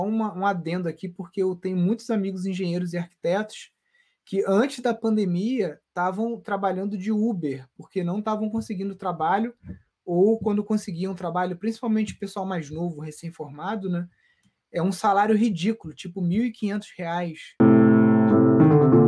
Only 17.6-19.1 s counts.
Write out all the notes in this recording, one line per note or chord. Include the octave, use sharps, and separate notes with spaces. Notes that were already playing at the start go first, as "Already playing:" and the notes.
Already playing: A2 C3
A2 C3
D#3
D3
C3
A#2 D3